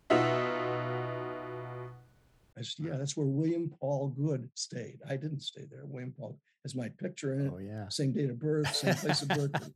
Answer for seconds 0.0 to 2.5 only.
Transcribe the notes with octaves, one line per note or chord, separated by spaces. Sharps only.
B2 D#4 F4 E5 F#5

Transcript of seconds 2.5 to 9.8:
I said, yeah, that's where William Paul Goode stayed. I didn't stay there. William Paul has my picture in it, oh yeah. same date of birth, same place of birth.